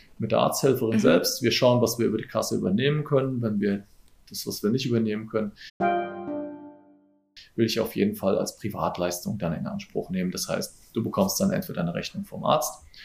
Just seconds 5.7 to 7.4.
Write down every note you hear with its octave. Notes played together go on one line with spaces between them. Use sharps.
G3 F4 D#5 F5 G5
D4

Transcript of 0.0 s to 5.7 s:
mit der Arzthelferin mhm. selbst. Wir schauen, was wir über die Kasse übernehmen können. Wenn wir das, was wir nicht übernehmen können,